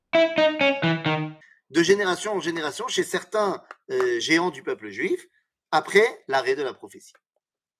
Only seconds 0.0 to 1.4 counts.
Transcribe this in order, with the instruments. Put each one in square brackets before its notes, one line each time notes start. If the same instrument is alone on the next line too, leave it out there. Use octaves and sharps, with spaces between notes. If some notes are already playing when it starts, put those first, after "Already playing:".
[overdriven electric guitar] E4
D#4
C#4
E3
D#3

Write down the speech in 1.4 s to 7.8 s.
de génération en génération chez certains euh, géants du peuple juif après l'arrêt de la prophétie.